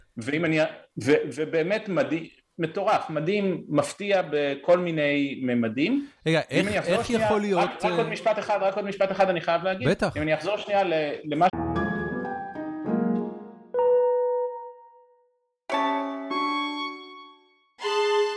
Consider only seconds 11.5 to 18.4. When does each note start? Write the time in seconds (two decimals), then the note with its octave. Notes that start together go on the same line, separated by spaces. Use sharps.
11.53 B1 E2
11.75 D#1 F3 G#3 D6 G#6
12.08 G3 B3
12.25 G5
12.55 D#4
12.84 F#3 G#3 A#3 F4
13.74 B4 A#5
15.70 C#4 G4 C#5 E5 A5
16.31 D4 F#4 C#6
17.83 G#4 A5 C6 F#6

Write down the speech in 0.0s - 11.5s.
ואם אני, ו, ובאמת מדהים, מטורף, מדהים, מפתיע בכל מיני ממדים. רגע, איך, איך שנייה, יכול להיות... רק, רק עוד אה, משפט אחד, רק עוד משפט אחד אני חייב להגיד. בטח. אם אני אחזור שנייה למה